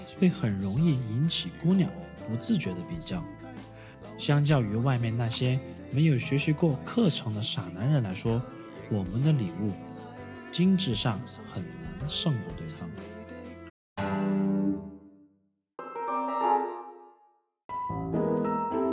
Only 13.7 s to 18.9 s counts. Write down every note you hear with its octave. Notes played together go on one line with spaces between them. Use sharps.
E2 G2 D4
C5 E6
A#4
C4 D5
E5 A#5 E6
F4 G#4 A4
B5
A1
E3 G#3 A#3 B3
A#5 E6
C4 E4 G4 A4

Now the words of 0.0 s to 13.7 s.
会很容易引起姑娘不自觉的比较。相较于外面那些没有学习过课程的傻男人来说。我们的礼物精致上很难胜过对方。